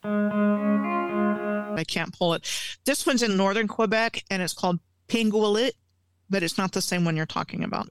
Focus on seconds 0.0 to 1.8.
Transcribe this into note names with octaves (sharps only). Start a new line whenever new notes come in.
G#3
G#3
C#4
F4
G#3
G#3